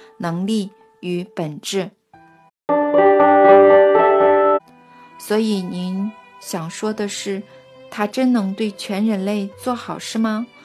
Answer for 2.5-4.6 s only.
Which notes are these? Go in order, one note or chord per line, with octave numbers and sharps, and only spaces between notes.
D4
G4 D5
D4
G4 D5
D4
A4 E5
D4